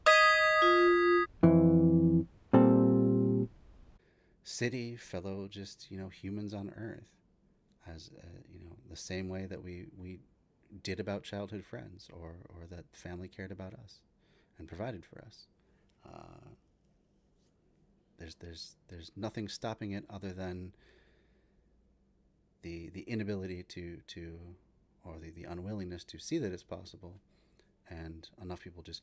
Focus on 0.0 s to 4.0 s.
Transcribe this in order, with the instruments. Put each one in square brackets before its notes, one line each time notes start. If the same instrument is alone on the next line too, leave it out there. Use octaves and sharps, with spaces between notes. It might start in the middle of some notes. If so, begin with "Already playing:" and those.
[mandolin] D#5 [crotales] D#6 G#6 B6
[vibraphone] F4
[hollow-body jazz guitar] F2 E3
A#2 G3 C4 A4